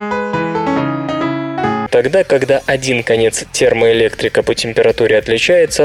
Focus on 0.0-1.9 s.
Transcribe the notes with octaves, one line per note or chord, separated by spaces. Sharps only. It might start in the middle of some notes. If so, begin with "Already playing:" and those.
Already playing: G#3
B4
E3 B4
A4
C#4
C#3 D#4
D#4
C#3 E4
F#4
A2 G#4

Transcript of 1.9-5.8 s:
тогда, когда один конец термоэлектрика по температуре отличается